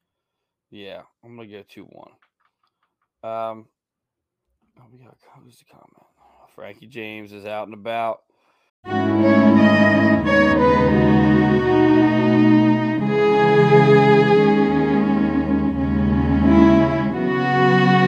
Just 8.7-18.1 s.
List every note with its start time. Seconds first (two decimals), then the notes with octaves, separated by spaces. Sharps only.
8.89 G#2 D#3 A3 C#4 E4 F#4
9.23 C#5
9.57 D#5
10.26 D#2 C#3 G#3 B3 D#4 C#5
10.61 B4
10.96 F#4
11.65 B2 A3 D#4
13.02 C#3 E3 G#3 G#4
14.39 D#2 D#3 G#3 C#4
15.77 D#2 C#3 G#3 C#4
16.46 E4
17.15 C#3 F#3 B3 F#4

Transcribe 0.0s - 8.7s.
Yeah, I'm gonna go two one. Um, oh, we got who's the comment? Frankie James is out and about.